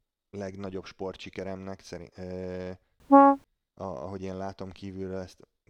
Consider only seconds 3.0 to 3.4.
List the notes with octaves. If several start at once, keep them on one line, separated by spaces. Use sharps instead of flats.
C#4